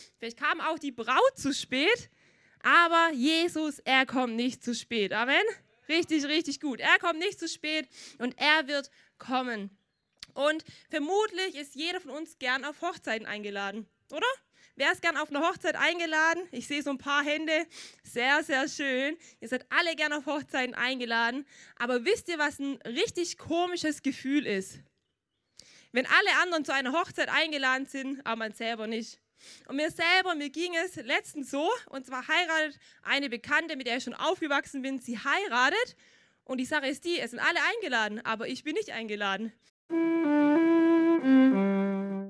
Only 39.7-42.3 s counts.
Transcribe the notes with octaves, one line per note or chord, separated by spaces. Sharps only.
E4
D4
E4
C4
G3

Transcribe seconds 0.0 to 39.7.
vielleicht kam auch die Braut zu spät, aber Jesus, er kommt nicht zu spät. Amen. Richtig, richtig gut. Er kommt nicht zu spät und er wird kommen. Und vermutlich ist jeder von uns gern auf Hochzeiten eingeladen, oder? Wer ist gern auf eine Hochzeit eingeladen? Ich sehe so ein paar Hände. Sehr, sehr schön. Ihr seid alle gern auf Hochzeiten eingeladen. Aber wisst ihr, was ein richtig komisches Gefühl ist? Wenn alle anderen zu einer Hochzeit eingeladen sind, aber man selber nicht. Und mir selber, mir ging es letztens so, und zwar heiratet eine Bekannte, mit der ich schon aufgewachsen bin, sie heiratet und die Sache ist die, es sind alle eingeladen, aber ich bin nicht eingeladen.